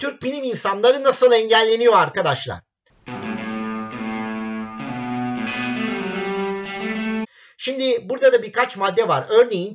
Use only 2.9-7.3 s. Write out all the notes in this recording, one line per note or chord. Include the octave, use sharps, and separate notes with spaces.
B2
G2
A2
A2
B2
A2
C#3
B2
A2
B2
A3
G3
F#3
G3
G3
A3
A3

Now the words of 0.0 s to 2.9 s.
Türk bilim insanları nasıl engelleniyor arkadaşlar?